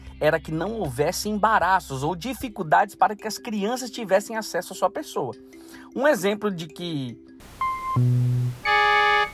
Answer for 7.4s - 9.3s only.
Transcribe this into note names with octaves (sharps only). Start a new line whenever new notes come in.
C6
B2
G#4 D5 C#7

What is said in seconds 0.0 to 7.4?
era que não houvesse embaraços ou dificuldades para que as crianças tivessem acesso à sua pessoa. Um exemplo de que